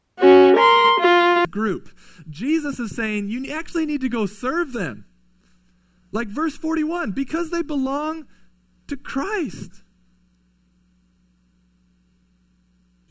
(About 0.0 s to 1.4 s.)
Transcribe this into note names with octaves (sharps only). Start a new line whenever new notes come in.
C#4 F#4
A#4 C6
F4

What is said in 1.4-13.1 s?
group. Jesus is saying you actually need to go serve them. Like verse 41, because they belong to Christ.